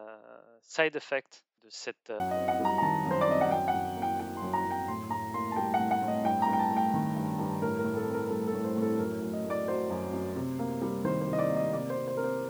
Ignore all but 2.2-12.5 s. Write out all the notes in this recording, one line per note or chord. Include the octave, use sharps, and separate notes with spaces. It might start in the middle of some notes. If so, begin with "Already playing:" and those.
Already playing: F#2 F#5
D#5
C4
F#5
G3
A#5
A#5
D#3 A5
F#2
C5
D5
C4 D#5
F#5
F#2 G5
F#5
F#2
A#3
G5
F#3 G5
C6
F#2
A#5
F#2
G5
A2 C6
A2 A#5
A#3 C6
A5
G3 G5
F#5
A2
F#5
A2
D#5
G2 G5
A#5
G2
G5
A5
A3
G5
D#3
G2
G2
A2 A#4
A#4
A2
A4
C4
A#4
A#4
G3 A4
A4
A2
C5
A2
A4
F#2 A#4
F#2
D#5
A3
D5
F#3 C5
F#2
F#2
C3
A#3
G3
D#3 C5
C5
C3
D#5
D5
A#3
D#5
C3 D5
C5
C3
C5
C4 A#4
C5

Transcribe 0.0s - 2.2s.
side effect de cette